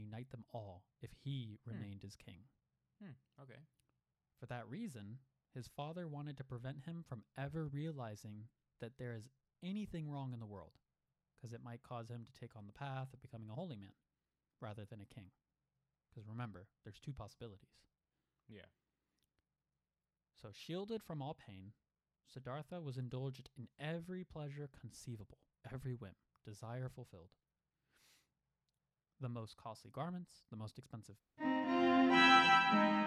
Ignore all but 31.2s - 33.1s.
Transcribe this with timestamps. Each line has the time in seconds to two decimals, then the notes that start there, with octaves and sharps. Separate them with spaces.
31.38 C4 D#4
31.67 C4 F4
32.14 G5 B5 E6 G6 G#6
32.70 G#3 D#4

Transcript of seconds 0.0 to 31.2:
unite them all if he remained as king. Hmm. Okay. For that reason, his father wanted to prevent him from ever realizing that there is anything wrong in the world, because it might cause him to take on the path of becoming a holy man rather than a king. Because remember, there's two possibilities. Yeah. So, shielded from all pain, Siddhartha was indulged in every pleasure conceivable, every whim, desire fulfilled. The most costly garments, the most expensive